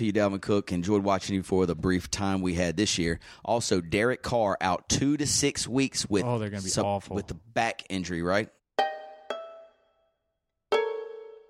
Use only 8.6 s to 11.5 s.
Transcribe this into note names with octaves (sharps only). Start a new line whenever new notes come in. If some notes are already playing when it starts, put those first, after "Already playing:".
D#5 G5
E5
A4 A#4 C#5